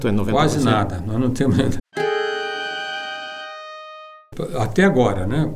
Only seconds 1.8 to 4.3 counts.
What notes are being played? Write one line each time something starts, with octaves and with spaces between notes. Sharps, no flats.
G#4 A4 D#5 G5 F#6 G6